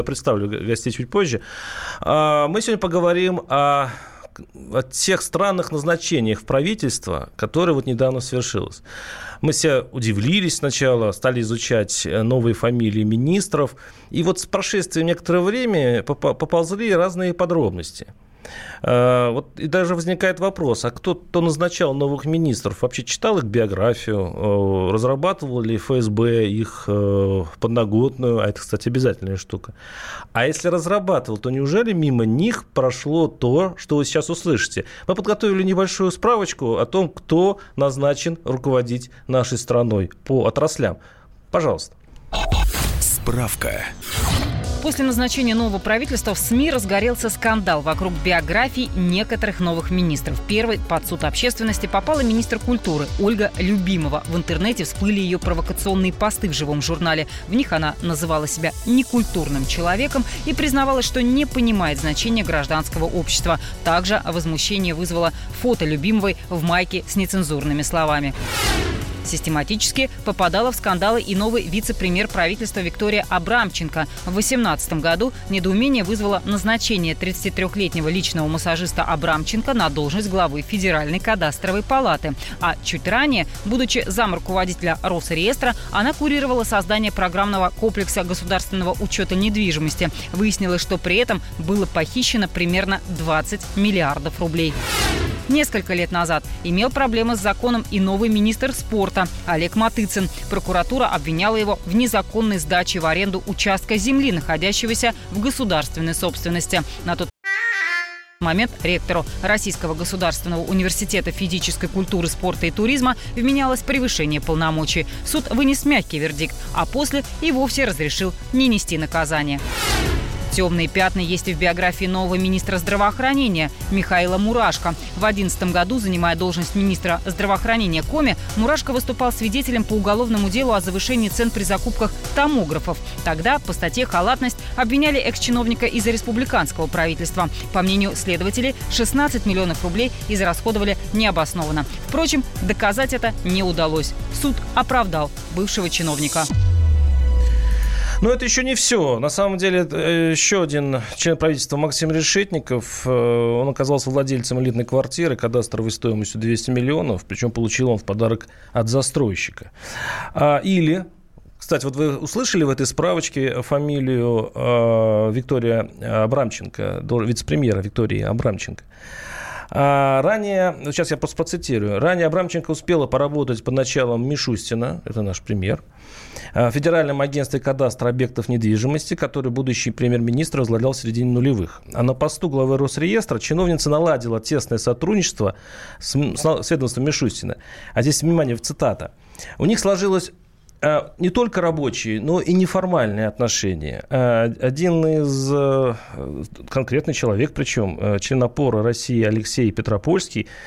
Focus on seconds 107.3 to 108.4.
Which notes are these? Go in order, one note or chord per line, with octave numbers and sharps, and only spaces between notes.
G4
A#4
G4
E4
F4